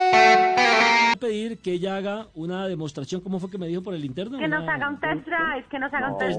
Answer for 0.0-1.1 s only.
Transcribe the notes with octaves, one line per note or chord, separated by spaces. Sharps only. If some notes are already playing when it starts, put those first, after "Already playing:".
Already playing: F#4
A3
B3 G4
A#3
A3
A#3